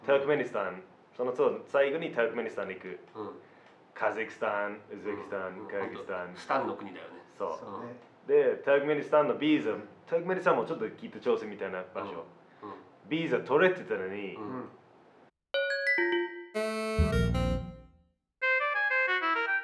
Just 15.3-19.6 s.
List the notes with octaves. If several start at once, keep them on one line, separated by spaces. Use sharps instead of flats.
C#5
G#6
B6
F4
F4
A3
D#2 G3
D#1 A#1 A#4
C4
C5
D5
G#5
C5
F#4
E4
A#4
G5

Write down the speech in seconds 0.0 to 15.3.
タークメニスタン。そのそう最後にタークメニスタンに行く。うん。カザフスタンウズベキスタン、うん。カザフスタン。スタンの国だよね。そう。ーそう。ねでタークメニスタンのビザタークメニスタンもちょっと北朝鮮みたいな場所、うん。ビザ取れてたのに、